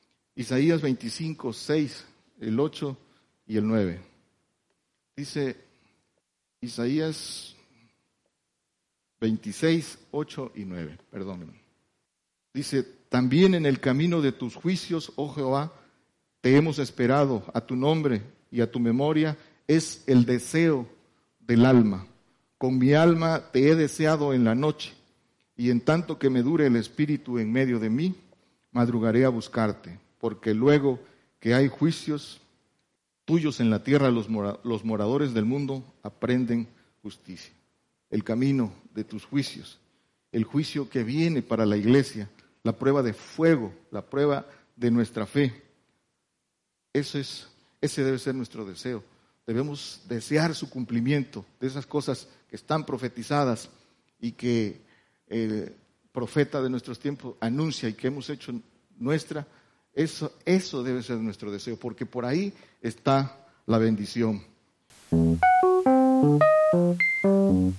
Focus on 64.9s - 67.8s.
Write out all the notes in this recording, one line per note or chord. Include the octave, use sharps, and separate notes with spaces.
E2
F#5
F#4
C4
D3
D#5
F3
C7
G3
F#2